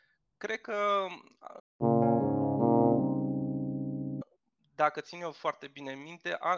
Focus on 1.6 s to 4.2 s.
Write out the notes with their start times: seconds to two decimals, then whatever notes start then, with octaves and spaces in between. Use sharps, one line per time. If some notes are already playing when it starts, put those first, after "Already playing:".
1.82 A#2 C#3
2.02 C#4
2.20 G#2 G#3
2.41 C#3
2.59 A#2 D#4
2.79 C4
2.99 G3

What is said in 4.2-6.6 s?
dacă țin eu foarte bine minte,